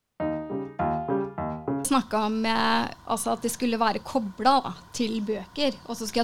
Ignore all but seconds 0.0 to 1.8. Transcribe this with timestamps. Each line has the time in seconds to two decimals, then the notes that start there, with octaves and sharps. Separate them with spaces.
0.20 D#2 D#4
0.50 C#3 G3
0.79 D#2 F4
1.08 C#3 G3
1.38 D#2
1.68 C#3